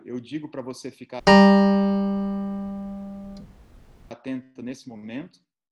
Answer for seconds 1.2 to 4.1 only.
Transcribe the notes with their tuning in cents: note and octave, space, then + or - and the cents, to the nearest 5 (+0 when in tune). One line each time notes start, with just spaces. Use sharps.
G3 +15 A#5 +0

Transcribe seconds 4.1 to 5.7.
atento nesse momento,